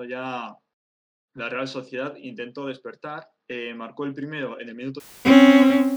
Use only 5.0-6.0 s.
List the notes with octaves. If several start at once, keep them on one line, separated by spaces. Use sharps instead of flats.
C4 C#4